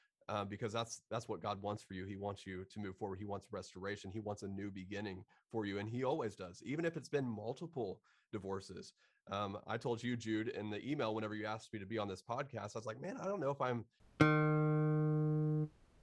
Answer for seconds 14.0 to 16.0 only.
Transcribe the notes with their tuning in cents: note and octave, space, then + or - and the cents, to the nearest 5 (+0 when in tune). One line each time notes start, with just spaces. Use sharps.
D#3 -30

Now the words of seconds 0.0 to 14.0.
Uh, because that's that's what god wants for you. He wants you to move forward. He wants restoration. He wants a new beginning for you and he always does even if it's been multiple divorces. Um, i told you jude in the email whenever you asked me to be on this podcast i was like man i don't know if i'm